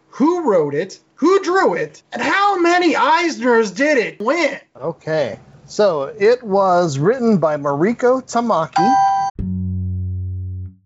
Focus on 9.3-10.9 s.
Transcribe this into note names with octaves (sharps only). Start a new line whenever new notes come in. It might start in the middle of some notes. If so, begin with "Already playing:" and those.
F#2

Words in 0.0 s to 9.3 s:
Who wrote it? Who drew it? And how many Eisners did it win? Okay. So it was written by Mariko Tamaki